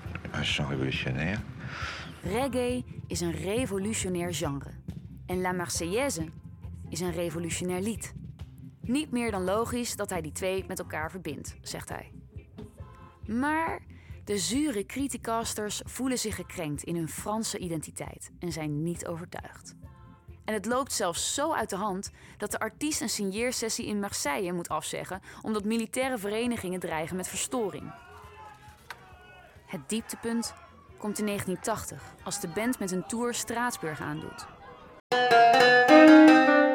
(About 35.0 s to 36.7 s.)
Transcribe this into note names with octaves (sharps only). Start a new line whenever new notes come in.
B3
A#3
C4
B3
C4 D#4
C#4
C4
D4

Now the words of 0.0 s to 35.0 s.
un chant révolutionnaire. Reggae is een revolutionair genre. En La Marseillaise is een revolutionair lied. Niet meer dan logisch dat hij die twee met elkaar verbindt, zegt hij. Maar de zure criticasters voelen zich gekrenkt in hun Franse identiteit en zijn niet overtuigd. En het loopt zelfs zo uit de hand dat de artiest een signeersessie in Marseille moet afzeggen omdat militaire verenigingen dreigen met verstoring. Het dieptepunt komt in 1980 als de band met een tour Straatsburg aandoet.